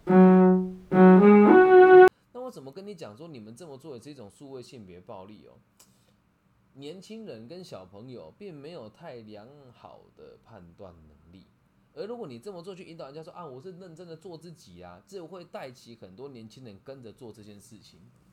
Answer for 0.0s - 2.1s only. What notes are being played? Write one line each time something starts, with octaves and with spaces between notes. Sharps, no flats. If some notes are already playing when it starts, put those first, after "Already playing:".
F#3
F#3
G#3
F#4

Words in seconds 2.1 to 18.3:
那我怎么跟你讲说你们这么做也是一种数位性别暴力哦？年轻人跟小朋友并没有太良好的判断能力，而如果你这么做去引导人家说啊，我是认真的做自己啊，这会带起很多年轻人跟着做这件事情。